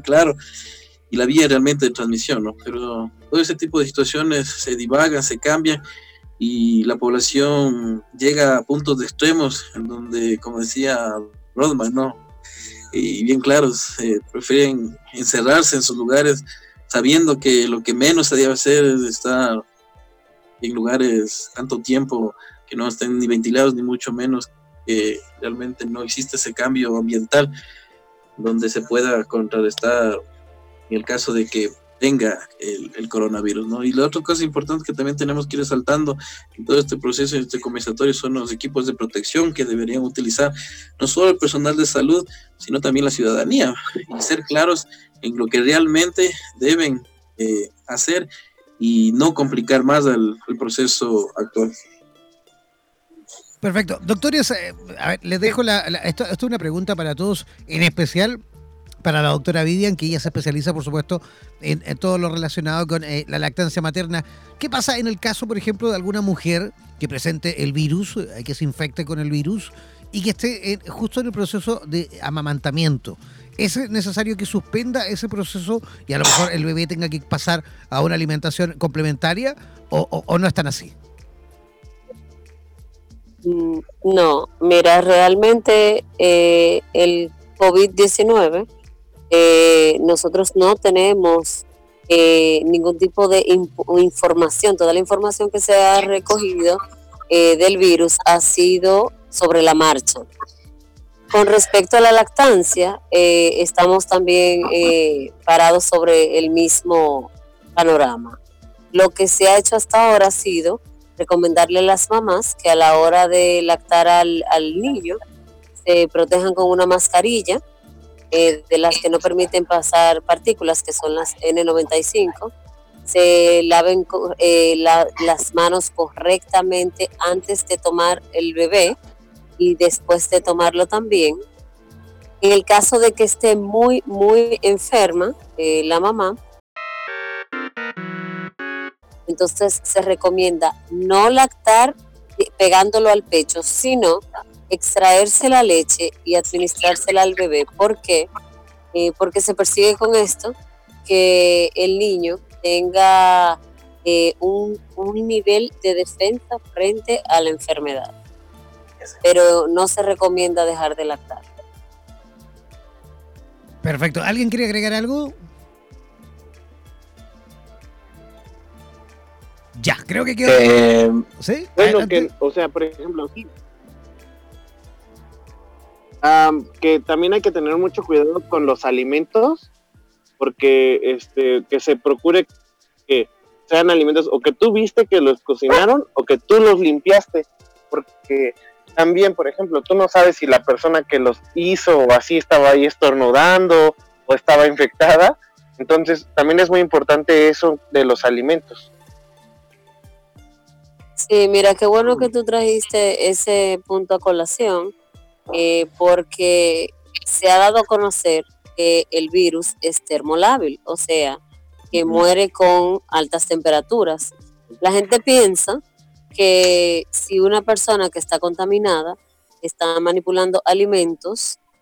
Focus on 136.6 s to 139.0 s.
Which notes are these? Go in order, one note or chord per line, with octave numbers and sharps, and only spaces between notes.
D#5 E5 C6
G4 A#4 C#5 A5
C4 D4 F4 A4 A#4
A#3 A#4 B4 D#5 F#5 A5
E3 F#3
C#4 F#4 G#4